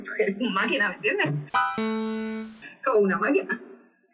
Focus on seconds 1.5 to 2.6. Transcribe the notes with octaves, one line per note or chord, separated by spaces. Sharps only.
G5 B5 D#6 E6 F#6
A3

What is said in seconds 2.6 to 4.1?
Como una máquina.